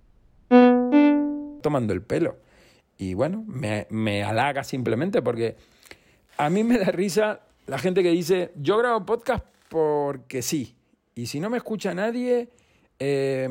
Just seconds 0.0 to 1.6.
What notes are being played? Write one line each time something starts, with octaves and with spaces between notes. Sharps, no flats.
B3
D4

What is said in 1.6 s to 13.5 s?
tomando el pelo. Y bueno, me, me halaga simplemente porque a mí me da risa la gente que dice, yo grabo podcast porque sí. Y si no me escucha nadie, eh,